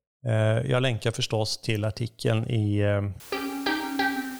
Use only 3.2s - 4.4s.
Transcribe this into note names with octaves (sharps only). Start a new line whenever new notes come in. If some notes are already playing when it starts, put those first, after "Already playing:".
C#4 G4 G5
C#4
D#4 G4 G5
C#4
C#4 G4 G5
C4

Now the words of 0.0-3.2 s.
Jag länkar förstås till artikeln i